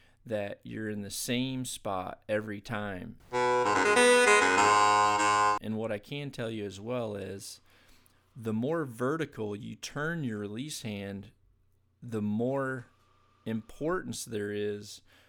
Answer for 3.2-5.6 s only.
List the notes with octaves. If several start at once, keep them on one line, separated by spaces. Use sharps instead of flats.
B2
G#2
F#2
G#3
B3
G#3
F#2
G#2
G#2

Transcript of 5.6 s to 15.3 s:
And what I can tell you as well is the more vertical you turn your release hand, the more importance there is